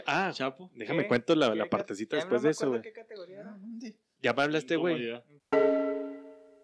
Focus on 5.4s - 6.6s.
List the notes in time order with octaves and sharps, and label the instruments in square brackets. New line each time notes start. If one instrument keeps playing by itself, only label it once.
[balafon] C#4 G#4 A4 D#5